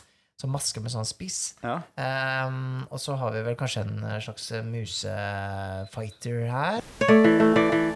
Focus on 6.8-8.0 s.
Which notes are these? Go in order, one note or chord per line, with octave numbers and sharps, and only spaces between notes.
C#5
A3 D5
E3
A3
E3 D5
E3